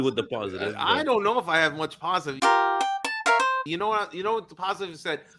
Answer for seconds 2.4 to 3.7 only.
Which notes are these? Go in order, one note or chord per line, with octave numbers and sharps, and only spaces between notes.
F4 G4 A#4
G5
A5
A#4 C#5 E5 F5
C5